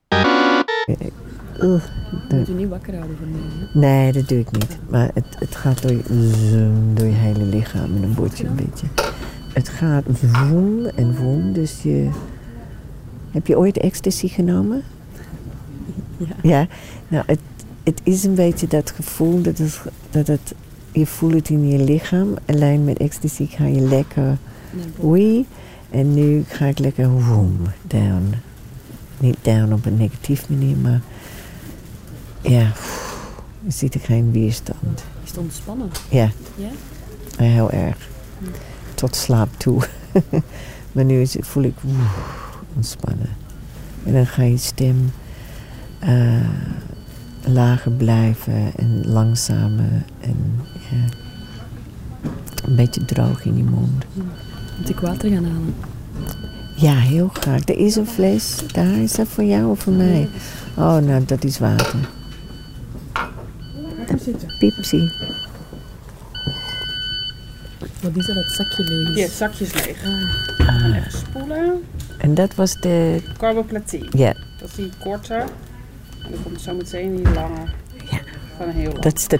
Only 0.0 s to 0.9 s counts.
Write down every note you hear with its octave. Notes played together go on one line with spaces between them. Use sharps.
F#2 G3 G4 A#4 D#5 G#5
B3 C#4 D4 F4 F#4
A4 A#4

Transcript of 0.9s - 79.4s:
je... Uh, je moet je niet wakker houden van mij. Nee, dat doe ik niet. Maar het, het gaat door je, door je hele lichaam en dan word je een beetje... Het gaat vroom en vroom, dus je... Heb je ooit ecstasy genomen? Ja. Ja, nou, het, het is een beetje dat gevoel dat het, dat het... Je voelt het in je lichaam. Alleen met ecstasy ga je lekker... Wee. En nu ga ik lekker down. Niet down op een negatief manier, maar ja. Er zit er geen weerstand. Is het ontspannen? Ja. Ja? Heel erg. Tot slaap toe. maar nu is het, voel ik ontspannen. En dan ga je stem eh, lager blijven en langzamer. En ja, een beetje droog in je mond. Moet ik water gaan halen? Ja, heel graag. Er is een fles. Daar is dat voor jou of voor mij? Oh, nou, dat is water. Pipsie. Wat is dat, dat zakje leeg is? Ja, zakjes leeg. Ah, Even spoelen. en dat was de... Carboplatin. Ja, Dat is die korte. En dan komt zo meteen die lange. Ja. Van een heel lang. dat is de